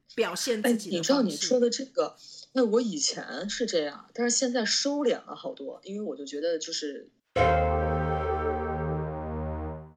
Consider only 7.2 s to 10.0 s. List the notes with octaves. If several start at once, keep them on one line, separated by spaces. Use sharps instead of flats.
D#2 G4 A4 C5 F5